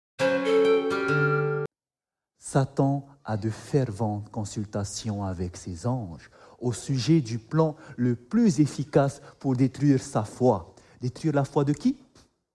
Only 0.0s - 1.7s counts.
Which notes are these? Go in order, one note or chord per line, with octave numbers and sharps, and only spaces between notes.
F#3 C#4 B4 C5
A4
G5
G3 G4 F6
D3